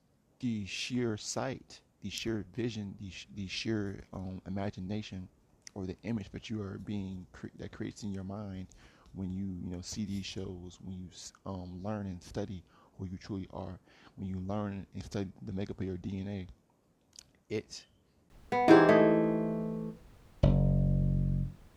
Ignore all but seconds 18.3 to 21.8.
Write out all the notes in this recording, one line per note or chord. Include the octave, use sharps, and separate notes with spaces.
B3
E3 D#4 G4 G#4 C5
A3 D#5
F#1